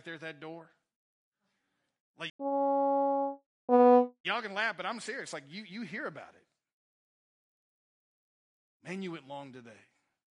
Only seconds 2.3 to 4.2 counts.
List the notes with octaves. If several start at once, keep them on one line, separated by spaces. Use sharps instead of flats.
C#4
B3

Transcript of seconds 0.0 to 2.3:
there at that door, Like